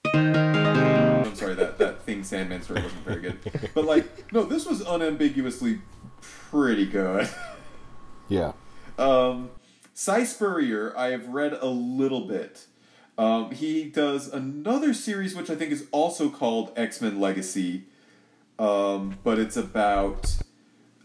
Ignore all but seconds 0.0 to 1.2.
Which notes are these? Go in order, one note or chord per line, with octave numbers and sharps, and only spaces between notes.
D#5
D#3 C5
D#3 A#4
G#3 F5
D#5
C3 C5
C5
A#3